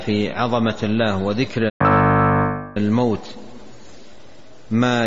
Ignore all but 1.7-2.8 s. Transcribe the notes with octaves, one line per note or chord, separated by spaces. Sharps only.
G1 E6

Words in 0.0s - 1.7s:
في عظمة الله وذكر